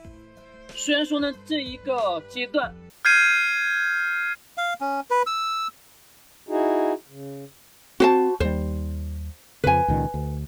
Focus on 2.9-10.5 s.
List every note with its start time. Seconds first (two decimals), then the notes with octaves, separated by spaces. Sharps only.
3.05 F6 G6 G#6 C7 D#7
4.57 F5
4.81 C#4
5.10 B4
5.27 E6
6.49 D#4 E4 F#4 G#4
7.09 C#3
8.00 C4 F#4 C5 A5
8.40 D#2 G3 C5
9.64 F2 C#3 B4 G#5
9.88 C#2 A#2 D#3
10.14 D2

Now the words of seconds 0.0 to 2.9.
虽然说呢这一个阶段。